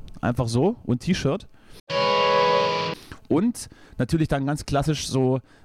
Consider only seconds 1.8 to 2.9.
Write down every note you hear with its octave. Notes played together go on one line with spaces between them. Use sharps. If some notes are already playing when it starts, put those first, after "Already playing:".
E3 G#3 A#4 B4 C#5